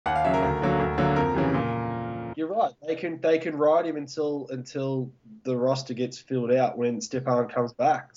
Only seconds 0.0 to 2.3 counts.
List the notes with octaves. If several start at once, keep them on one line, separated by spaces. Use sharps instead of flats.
D#2 F#5
F5
C#3 F#3 E5
A#4
D2
D3 F#3 A#3
D2
D3 F#3 A#3
F2 A#4
C#3 E3 G3
A#2